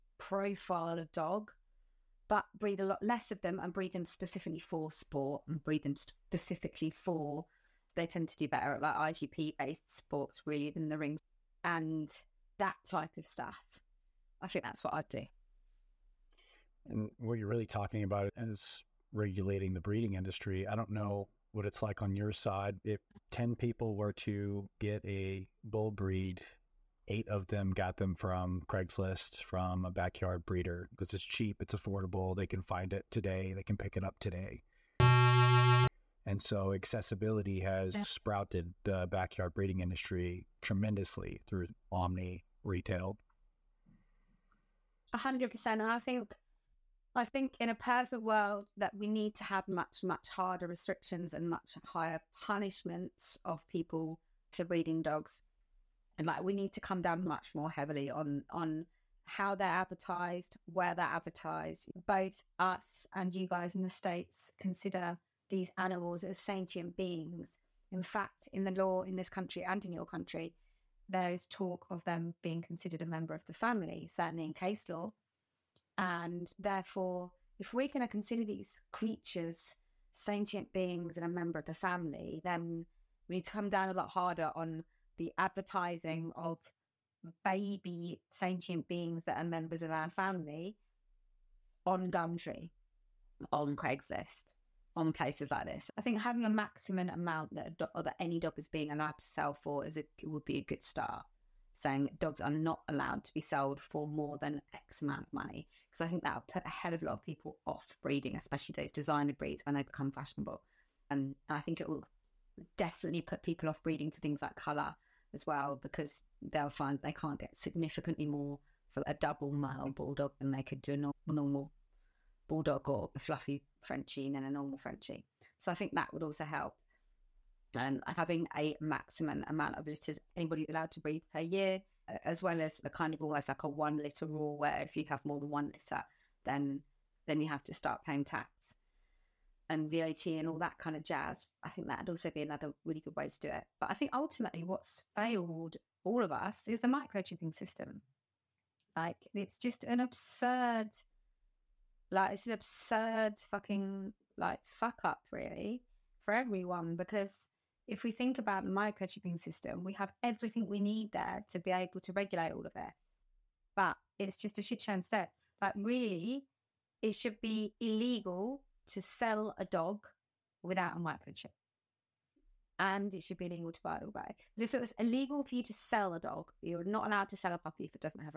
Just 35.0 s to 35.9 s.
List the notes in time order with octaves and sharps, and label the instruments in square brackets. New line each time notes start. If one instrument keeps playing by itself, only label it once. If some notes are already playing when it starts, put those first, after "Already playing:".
Already playing: [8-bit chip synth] B2